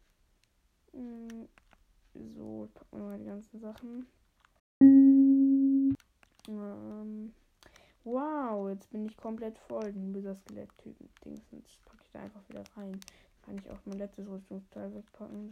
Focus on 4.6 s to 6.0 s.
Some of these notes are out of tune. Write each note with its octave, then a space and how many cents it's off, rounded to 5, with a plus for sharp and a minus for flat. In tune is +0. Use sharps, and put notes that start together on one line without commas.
C#4 -35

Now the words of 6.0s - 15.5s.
Ähm, wow, jetzt bin ich komplett voll. Den böser Skelett-Typen. Dingsens packe ich da einfach wieder rein. Kann ich auch mein letztes Rüstungsteil wegpacken.